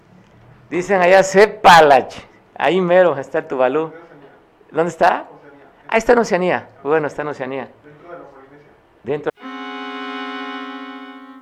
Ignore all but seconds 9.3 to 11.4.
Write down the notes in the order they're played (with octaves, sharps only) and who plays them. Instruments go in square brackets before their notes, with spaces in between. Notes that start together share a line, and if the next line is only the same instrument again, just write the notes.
[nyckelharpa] C4 C#4 [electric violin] G#4 F#5